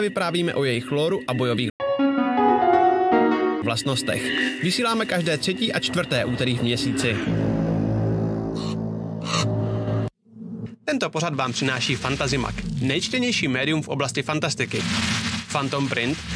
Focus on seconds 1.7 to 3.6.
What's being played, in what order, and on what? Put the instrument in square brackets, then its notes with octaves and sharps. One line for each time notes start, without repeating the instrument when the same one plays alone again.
[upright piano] C#5
[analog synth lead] C#4
B3
[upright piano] G#4
F#4
F4
F#4
[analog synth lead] A#3 [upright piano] D#4
[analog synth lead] F#4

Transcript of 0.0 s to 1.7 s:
vyprávíme o jejich lóru a bojových